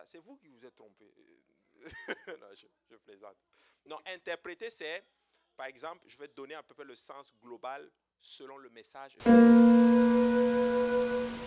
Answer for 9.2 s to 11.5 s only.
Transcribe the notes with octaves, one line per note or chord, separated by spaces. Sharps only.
A#3 B4